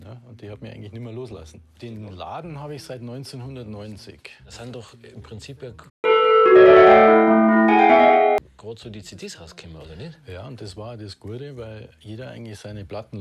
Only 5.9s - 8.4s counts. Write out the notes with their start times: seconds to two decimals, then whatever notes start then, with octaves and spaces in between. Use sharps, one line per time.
6.04 A4 B4
6.24 A4 B4
6.46 F#4
6.55 C#5 D#5
6.66 A4 D5 E5
6.76 E5 F#5
6.87 A3 F5 G5
7.08 E4
7.28 A3
7.49 E4
7.68 G#4 F#5 G#5
7.79 F5 G5
7.89 B3 E5 F#5
7.99 D#5 F5
8.10 G#4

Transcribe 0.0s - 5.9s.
Ne? Und die hat mich eigentlich nicht mehr loslassen. Den Laden habe ich seit 1990. Da sind doch im Prinzip ja